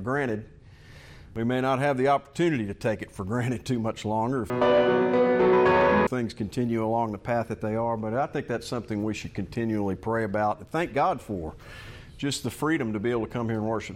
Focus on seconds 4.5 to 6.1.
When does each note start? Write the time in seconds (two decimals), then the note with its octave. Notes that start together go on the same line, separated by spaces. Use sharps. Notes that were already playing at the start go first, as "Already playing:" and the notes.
Already playing: B2
4.61 B3 D5
4.88 F#3
5.13 B3
5.39 F#3 A4
5.53 B4
5.66 E2 C#5
5.83 B4
5.92 G#3